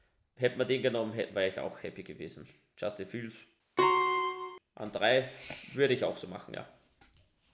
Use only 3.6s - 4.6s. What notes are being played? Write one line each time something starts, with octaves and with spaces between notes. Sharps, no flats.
F#4 A#5 C6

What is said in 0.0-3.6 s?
hätte man den genommen, wäre ich auch happy gewesen. Justin Fields